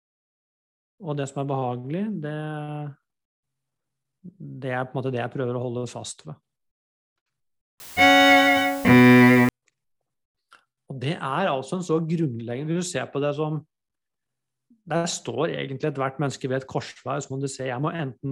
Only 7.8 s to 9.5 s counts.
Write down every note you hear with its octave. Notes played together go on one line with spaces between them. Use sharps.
C#4 F#5
B2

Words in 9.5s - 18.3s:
Og det er altså en så grunnleggende Hvis du ser på det som Der står egentlig ethvert menneske ved et korsvei, så må du se jeg må enten